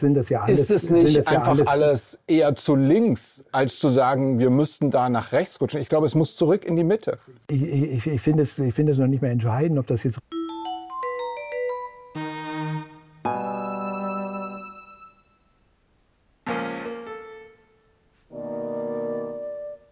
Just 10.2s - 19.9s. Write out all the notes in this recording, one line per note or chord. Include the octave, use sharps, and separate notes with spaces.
E4
A5
F#5
C6
B4
A#5
D5
B4
B5
D#3 D#4
B2 G3 G#5 E6
C#2 A#2 F3 A#3 C#4
A#3
A4
B2 D#3 A#3 D5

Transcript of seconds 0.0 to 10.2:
sind das ja alles, ist es nicht einfach alles, alles eher zu links, als zu sagen, wir müssten da nach rechts rutschen? Ich glaube, es muss zurück in die Mitte. Ich, ich, ich finde es, ich finde es noch nicht mehr entscheidend, ob das jetzt